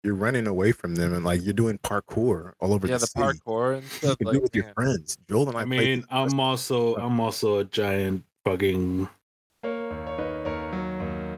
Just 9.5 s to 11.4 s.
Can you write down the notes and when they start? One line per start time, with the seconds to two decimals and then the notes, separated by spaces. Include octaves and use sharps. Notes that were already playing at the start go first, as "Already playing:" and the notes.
9.63 A#3 A#4 C#5
9.91 D#2
10.07 C#5
10.18 D#3 B4 D#5
10.45 D#2 A#4 C#5
10.73 F#3
11.00 D#2